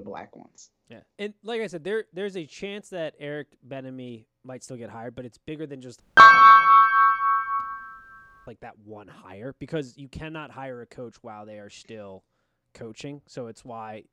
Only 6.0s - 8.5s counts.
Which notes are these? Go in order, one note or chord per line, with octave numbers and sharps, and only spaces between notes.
C#6 E6 G6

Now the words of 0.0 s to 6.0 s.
black ones. Yeah, and like I said, there there's a chance that Eric Bieniemy might still get hired, but it's bigger than just